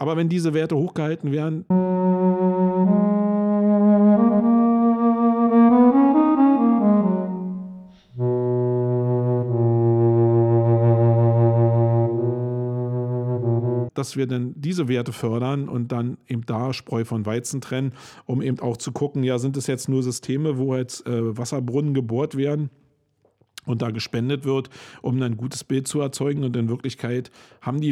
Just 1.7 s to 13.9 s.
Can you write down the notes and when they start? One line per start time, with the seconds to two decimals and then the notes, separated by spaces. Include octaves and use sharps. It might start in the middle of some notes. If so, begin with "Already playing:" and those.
Already playing: F#3
2.86 G#3
4.17 A#3
4.30 G#3
4.42 A#3
5.49 A#3
5.71 B3
5.92 C#4
6.14 D#4
6.37 C#4
6.58 A#3
6.80 G#3
7.02 F#3
8.12 B2
9.44 A#2
12.07 B2
13.39 A#2
13.61 B2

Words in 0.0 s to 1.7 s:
aber wenn diese Werte hochgehalten werden,